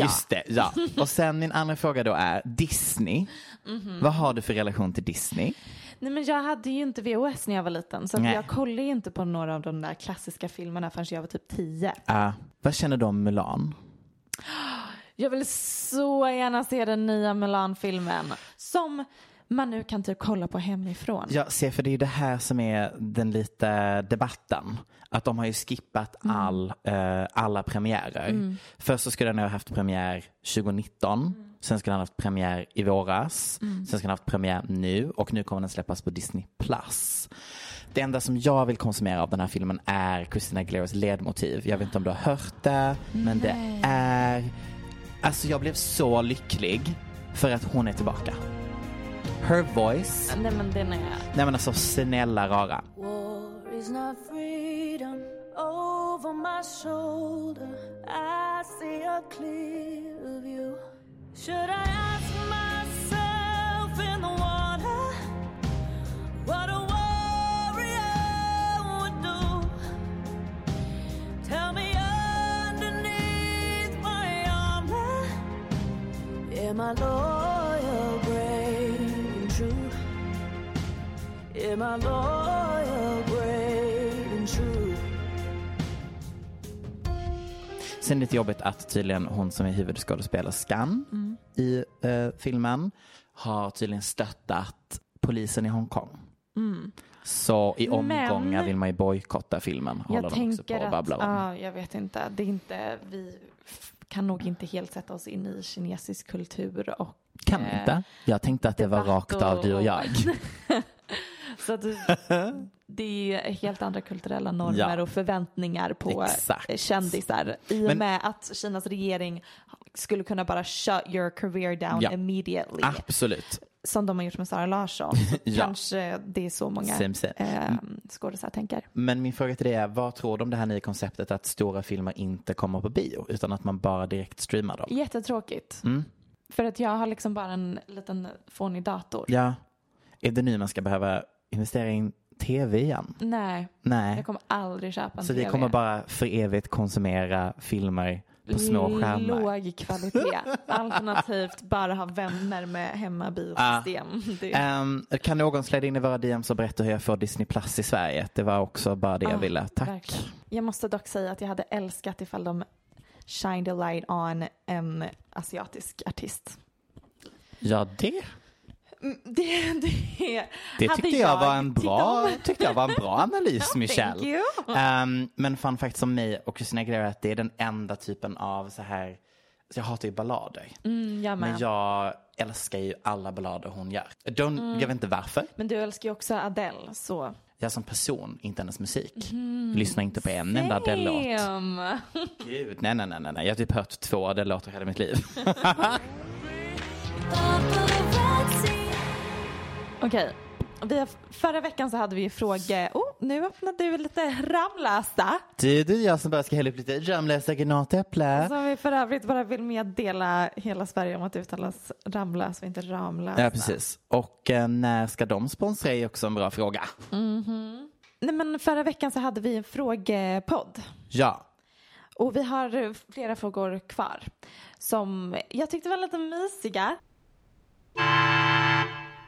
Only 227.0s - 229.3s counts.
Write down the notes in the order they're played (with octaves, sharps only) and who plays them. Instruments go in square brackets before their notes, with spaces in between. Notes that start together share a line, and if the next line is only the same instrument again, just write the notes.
[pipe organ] A#2 D3 E4 A5 C6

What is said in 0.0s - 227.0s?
Just det, ja. Och sen min andra fråga då är Disney. Vad har du för relation till Disney? Nej men jag hade ju inte VHS när jag var liten så jag kollade ju inte på några av de där klassiska filmerna förrän jag var typ tio. Uh, vad känner du om Mulan? Jag vill så gärna se den nya Mulan-filmen som man nu kan typ kolla på hemifrån. Ja, se för det är ju det här som är den lite debatten. Att de har ju skippat all, eh, alla premiärer. Först så skulle den ha haft premiär 2019. Sen skulle den ha haft premiär i våras. Sen skulle den ha haft premiär nu. Och nu kommer den släppas på Disney+. Plus. Det enda som jag vill konsumera av den här filmen är Christina Aguileras ledmotiv. Jag vet inte om du har hört det. Men det är... Alltså jag blev så lycklig för att hon är tillbaka. Her voice. Nej men den är... Nej men alltså snälla rara. War is not freedom over my shoulder. I see a clear view. Should I ask myself in the water what a warrior would do? Tell me underneath my armor, am I loyal, Am I loyal, brave and true? Sen lite jobbigt att tydligen hon som är huvudskådespelerskan i eh, filmen har tydligen stöttat polisen i Hongkong. Så i omgångar Men- vill man ju bojkotta filmen. Håller Jag de också på tänker att babbla om. ja, jag vet inte, det är inte, vi kan nog inte helt sätta oss in i kinesisk kultur och Kan eh, inte? Jag tänkte att det var rakt av du och jag. Så att det är helt andra kulturella normer Ja. och förväntningar på Exakt. kändisar. I och Men- med att Kinas regering skulle kunna bara shut your career down Ja. immediately. Absolut. Som de har gjort med Sara Larsson. Ja. Kanske det är så många eh, skådespelare tänker. Men min fråga till dig är, vad tror du om det här nya konceptet att stora filmer inte kommer på bio utan att man bara direkt streamar dem? Jättetråkigt. Mm. För att jag har liksom bara en liten fånig dator. Ja, är det nu man ska behöva investera i en tv igen? Nej, Nej. jag kommer aldrig köpa en Så vi TV. kommer bara för evigt konsumera filmer på små skärmar. Låg kvalitet. Alternativt bara ha vänner med hemmabiosystem. Det- Ehm, kan någon slida in i våra DMs och berätta hur jag får Disney Plus i Sverige? Det var också bara det jag Ah, ville. Tack. verkligen. Jag måste dock säga att jag hade älskat ifall de shined a light on en asiatisk artist. Ja, det, Det, det, det hade tyckte jag, var en bra, tyckte jag var en bra analys, Michelle. Ehm, men fun fact som mig och Christina Aguilera är att det är den enda typen av så här, så jag hatar ju ballader. Mm, jag. Men jag älskar ju alla ballader hon gör. Don't, Mm. Jag vet inte varför. Men du älskar ju också Adele, så... Jag som person, inte hennes musik. Jag lyssnar inte på en enda Adele-låt. Gud, nej, nej, nej, nej. Jag har typ hört två Adele-låtar hela mitt liv. Okej, vi har, förra veckan så hade vi fråge... Oh, nu öppnade du lite Ramlösa. Du, det är jag som bara ska hälla upp lite Ramlösa granatäpple. Som vi för övrigt bara vill meddela hela Sverige om att det uttalas Ramlösa och inte Ramlösa. Ja, precis. Och eh, när ska de sponsra är också en bra fråga. Nej, men förra veckan så hade vi en frågepodd. Ja. Och vi har flera frågor kvar. Som jag tyckte var lite mysiga.